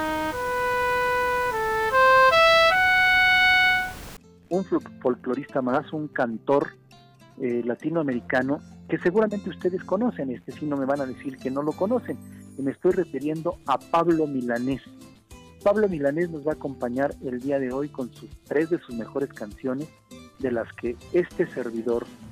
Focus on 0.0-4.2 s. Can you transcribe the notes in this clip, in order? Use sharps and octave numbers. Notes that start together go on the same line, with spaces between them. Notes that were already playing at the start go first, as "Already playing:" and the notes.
Already playing: D#4
B4
A4
C5
E5
F#5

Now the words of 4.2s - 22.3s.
un folclorista más, un cantor eh, latinoamericano que seguramente ustedes conocen. Este sí no me van a decir que no lo conocen. Y me estoy refiriendo a Pablo Milanés. Pablo Milanés nos va a acompañar el día de hoy con sus tres de sus mejores canciones de las que este servidor,